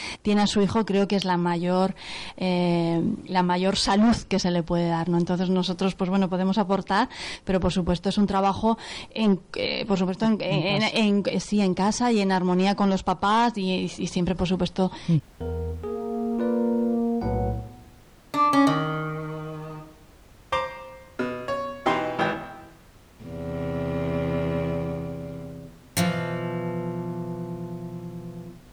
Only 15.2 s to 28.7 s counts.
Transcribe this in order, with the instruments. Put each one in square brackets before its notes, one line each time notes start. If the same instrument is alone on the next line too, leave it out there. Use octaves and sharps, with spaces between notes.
[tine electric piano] E2 A#4
[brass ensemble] A#3 [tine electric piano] G#4
[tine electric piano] F4 B4 D5
[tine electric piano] B1 A2 F#5 [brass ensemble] F#3 B3
[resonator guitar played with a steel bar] D4
C#4
D#3
[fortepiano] C5 A#5 C6 D6
B2
C#5
B2 E3 D#4 G4 C6
G#1 E3 G5
[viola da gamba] E2 C3
[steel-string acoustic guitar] B2 E3 F3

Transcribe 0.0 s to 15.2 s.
tiene a su hijo creo que es la mayor, eh, la mayor salud que se le puede dar, ¿no? Entonces nosotros, pues bueno, podemos aportar, pero por supuesto es un trabajo en, eh, por supuesto, en, en, en, sí, en casa y en armonía con los papás y, y siempre, por supuesto, mm.